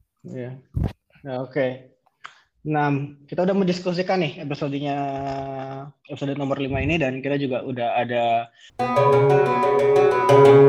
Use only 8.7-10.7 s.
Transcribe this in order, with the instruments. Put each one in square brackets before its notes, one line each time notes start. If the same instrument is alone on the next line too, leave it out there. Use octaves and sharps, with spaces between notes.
[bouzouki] B3
C#3
C#3
F#3
B3
C#3
C#3
F#3
B3
C#3
C#3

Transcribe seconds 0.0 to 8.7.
Iya. Nah, oke. Nah, kita udah mendiskusikan nih episodenya episode nomor 5 ini dan kita juga udah ada